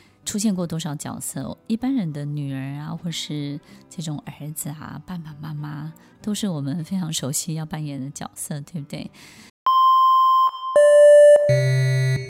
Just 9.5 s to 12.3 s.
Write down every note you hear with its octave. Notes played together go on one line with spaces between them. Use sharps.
C6
D5
C3